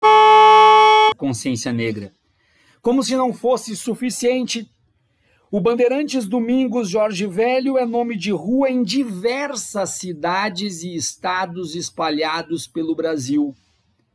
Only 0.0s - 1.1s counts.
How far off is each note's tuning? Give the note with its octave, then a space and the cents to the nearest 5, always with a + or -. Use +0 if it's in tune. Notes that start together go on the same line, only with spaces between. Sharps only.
A4 -40 C#6 +5